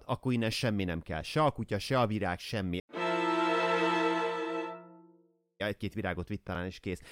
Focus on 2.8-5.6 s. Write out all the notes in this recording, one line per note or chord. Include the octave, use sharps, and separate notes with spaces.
F3 E4 A#4 E5 A5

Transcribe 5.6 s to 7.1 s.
Egy-két virágot vitt talán is kész.